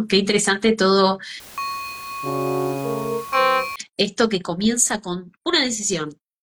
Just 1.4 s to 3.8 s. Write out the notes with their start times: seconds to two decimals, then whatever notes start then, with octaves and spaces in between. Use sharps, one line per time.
1.58 C#6
2.24 C#3 D4 F#4
2.83 A3 A#4
3.33 F#3 C4 B4 C5 C#6 D7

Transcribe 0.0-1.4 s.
Qué interesante todo